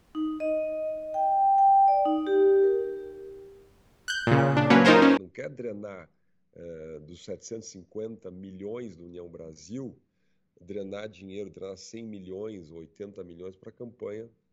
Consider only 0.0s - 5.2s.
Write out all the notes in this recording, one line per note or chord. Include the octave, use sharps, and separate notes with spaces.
D#4
D#5
G5
G5
D5
D#4
G4
A#4
F#6 G6
A#2 C#3
D4
F#3 A#3 C#4 B4 C#5
D#4 F4 A#4 C5 C#5
C#4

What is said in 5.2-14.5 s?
não quer drenar eh, dos 750 milhões do União Brasil, drenar dinheiro, drenar 100 milhões, 80 milhões para a campanha